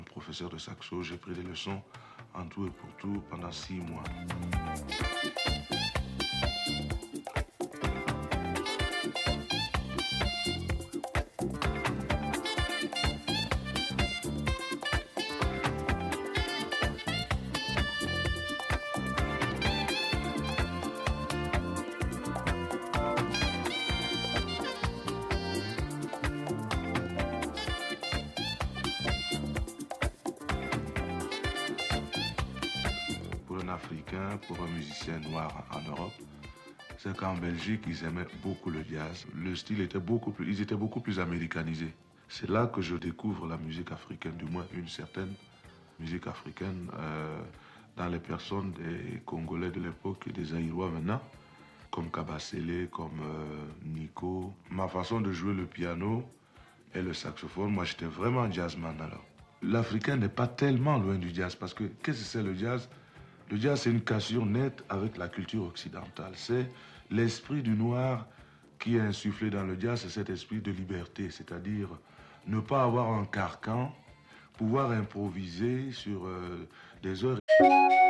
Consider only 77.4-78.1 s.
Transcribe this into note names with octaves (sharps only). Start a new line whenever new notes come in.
D#5
C#4 F#4 F#5
G#5
F#5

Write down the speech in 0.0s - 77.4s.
professeur de saxo, j'ai pris des leçons en tout et pour tout pendant six mois. Pour un musicien noir en Europe, c'est qu'en Belgique, ils aimaient beaucoup le jazz. Le style était beaucoup plus, ils étaient beaucoup plus américanisés. C'est là que je découvre la musique africaine, du moins une certaine musique africaine euh, dans les personnes des Congolais de l'époque et des Aïrois maintenant, comme Kabasele, comme euh, Nico. Ma façon de jouer le piano et le saxophone, moi j'étais vraiment jazzman alors. L'Africain n'est pas tellement loin du jazz parce que qu'est-ce que c'est le jazz? Le jazz, c'est une cassure nette avec la culture occidentale. C'est l'esprit du noir qui est insufflé dans le jazz, c'est cet esprit de liberté, c'est-à-dire ne pas avoir un carcan, pouvoir improviser sur euh, des heures